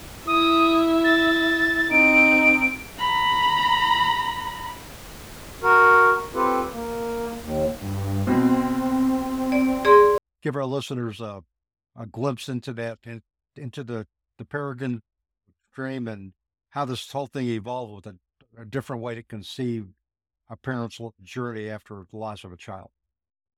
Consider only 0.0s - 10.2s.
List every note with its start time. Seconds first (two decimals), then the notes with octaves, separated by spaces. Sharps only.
0.27 E4 E5 D#6
1.04 A6
1.91 C4 D#4 D7
2.99 A#5 B5
5.63 F#4 A#4
6.35 C4 F4 G4 A4 B4
6.72 A#3
7.39 D#2
7.81 G2
8.27 B2 C4
9.52 D5
9.85 G#4 D5 C6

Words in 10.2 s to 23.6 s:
give our listeners a, a glimpse into that, in, into the the peregrine dream and how this whole thing evolved with a, a different way to conceive a parent's journey after the loss of a child.